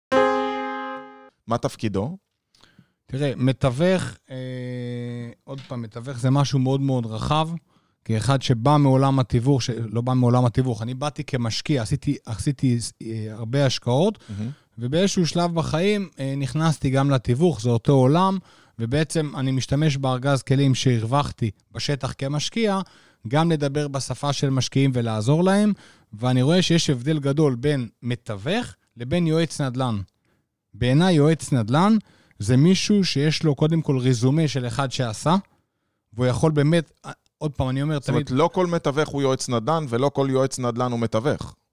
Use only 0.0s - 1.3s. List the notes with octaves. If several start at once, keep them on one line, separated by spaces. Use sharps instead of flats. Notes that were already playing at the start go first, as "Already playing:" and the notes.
C4 G#4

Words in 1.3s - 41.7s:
מה תפקידו? תראה, מתווך, אה, עוד פעם, מתווך זה משהו מאוד מאוד רחב. כאחד שבא מעולם התיווך, לא בא מעולם התיווך, אני באתי כמשקיע, עשיתי, עשיתי אה, הרבה השקעות, mm-hmm. ובאיזשהו שלב בחיים אה, נכנסתי גם לתיווך, זה אותו עולם, ובעצם אני משתמש בארגז כלים שהרווחתי בשטח כמשקיע, גם לדבר בשפה של משקיעים ולעזור להם, ואני רואה שיש הבדל גדול בין מתווך לבין יועץ נדל"ן. בעיניי יועץ נדל"ן זה מישהו שיש לו קודם כל רזומה של אחד שעשה, והוא יכול באמת, עוד פעם, אני אומר זאת תמיד... זאת אומרת, לא כל מתווך הוא יועץ נדל"ן, ולא כל יועץ נדל"ן הוא מתווך.